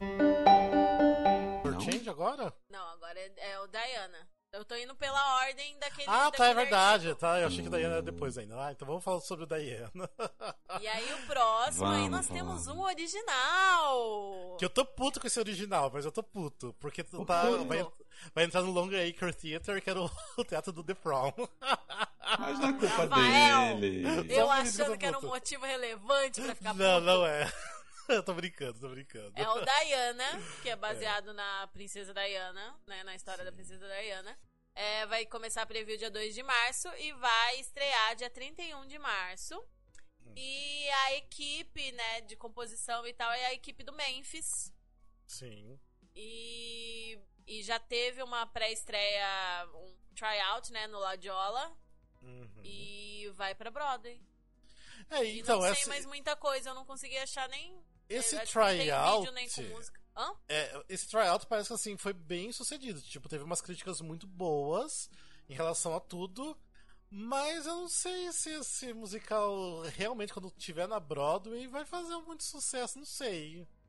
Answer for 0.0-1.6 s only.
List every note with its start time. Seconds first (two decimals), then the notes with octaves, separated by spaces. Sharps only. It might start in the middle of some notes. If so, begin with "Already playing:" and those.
Already playing: G3
0.19 D4
0.46 G3 G5
0.72 D4
0.99 D4
1.25 G3 G5